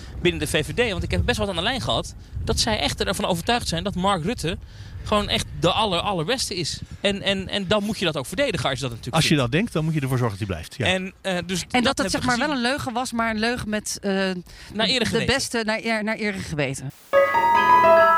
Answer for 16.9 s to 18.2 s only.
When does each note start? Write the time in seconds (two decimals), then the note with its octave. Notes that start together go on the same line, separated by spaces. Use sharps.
17.13 C#5 D#6 G#6 B6
17.34 A#5
17.55 B5 D#6 G#6 D#7 G7
17.69 B5
17.84 E5
17.97 B5 E6 G#6